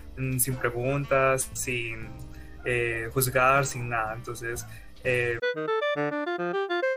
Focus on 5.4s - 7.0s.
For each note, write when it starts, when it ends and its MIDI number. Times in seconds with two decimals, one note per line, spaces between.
5.43 5.51 71
5.56 5.65 51
5.68 5.81 69
5.81 5.94 74
5.96 6.08 50
6.11 6.24 62
6.26 6.35 65
6.38 6.53 53
6.53 6.64 67
6.69 6.82 65
6.83 6.94 72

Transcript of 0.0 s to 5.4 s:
mm, sin preguntas, sin eh, juzgar, sin nada. Entonces eh,